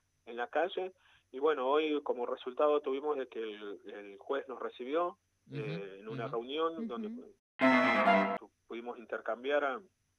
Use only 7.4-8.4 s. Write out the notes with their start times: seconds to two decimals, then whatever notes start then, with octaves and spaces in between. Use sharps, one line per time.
7.61 C3 E5
7.72 B2
7.84 A#2
7.95 G#2
8.05 G2 F5
8.14 E5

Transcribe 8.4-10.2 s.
pudimos intercambiar